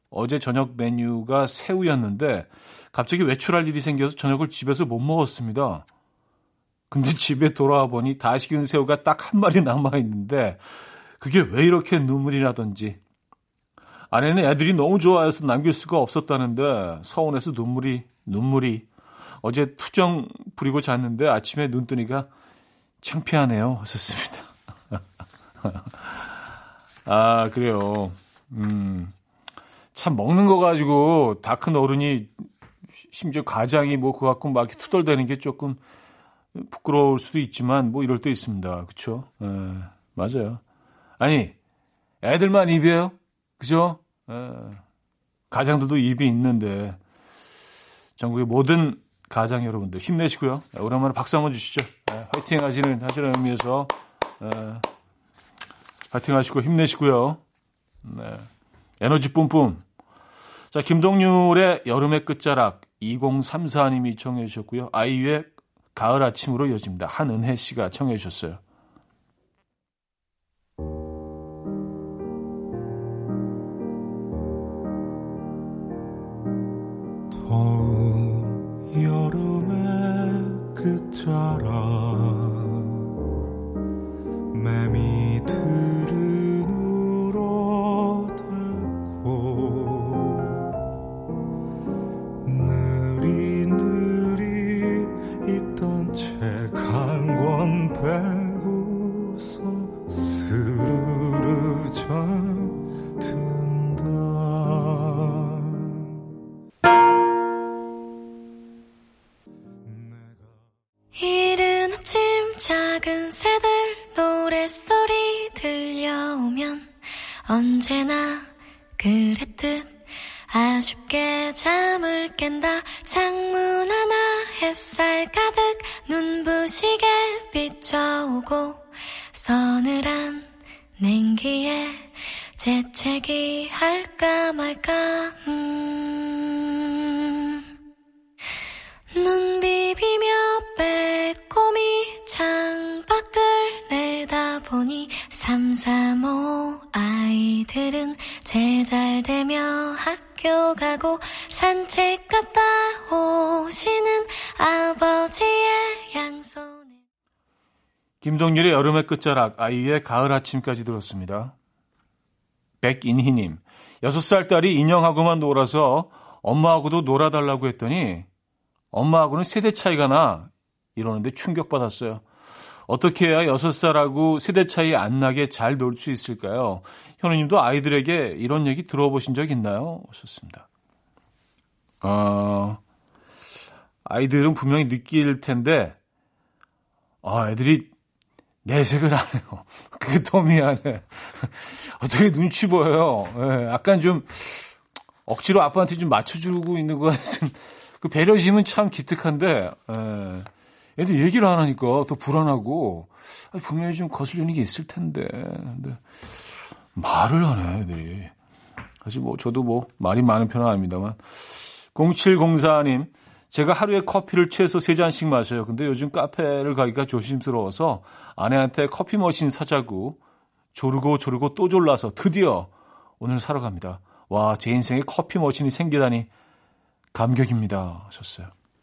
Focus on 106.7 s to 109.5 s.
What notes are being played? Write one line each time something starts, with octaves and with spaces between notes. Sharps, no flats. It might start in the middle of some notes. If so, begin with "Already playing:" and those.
A#3 F4